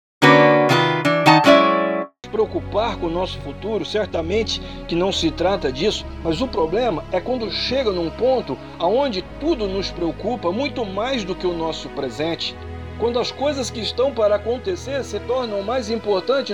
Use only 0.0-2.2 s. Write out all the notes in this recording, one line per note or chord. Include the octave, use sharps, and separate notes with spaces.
D3 A#3 C#4 D4 F#4 B4
C3 D#3 F4 G4 B4
E3 D4
D#3 D#4 F#5 A5
F#3 G#3 C#4 E4 D5 E5